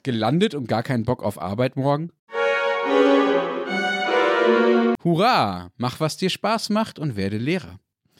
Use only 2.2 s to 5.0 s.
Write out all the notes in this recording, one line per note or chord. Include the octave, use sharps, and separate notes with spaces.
A#4 C#5 F#5 G#5
C#4 D4 G4 G#4 B4 C#5
F3 C4
G3 F#5
E4 F4 G4 A#4 B4 D5
A#3 F#4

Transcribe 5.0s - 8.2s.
Hurra! Mach, was dir Spaß macht und werde Lehrer.